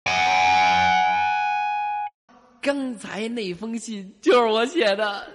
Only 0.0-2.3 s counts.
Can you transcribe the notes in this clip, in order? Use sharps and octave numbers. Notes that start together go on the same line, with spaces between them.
F#5 G#5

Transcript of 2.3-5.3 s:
刚才那封信就是我写的。